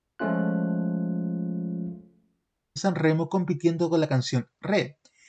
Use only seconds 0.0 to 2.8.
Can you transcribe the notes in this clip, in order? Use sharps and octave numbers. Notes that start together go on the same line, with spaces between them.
F3 G#3 A3 C#4 F4 F#6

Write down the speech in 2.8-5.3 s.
San Remo compitiendo con la canción Re,